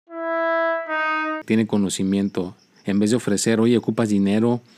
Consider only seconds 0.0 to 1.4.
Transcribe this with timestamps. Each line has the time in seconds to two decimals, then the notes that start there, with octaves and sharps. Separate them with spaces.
0.10 E4
0.88 D#4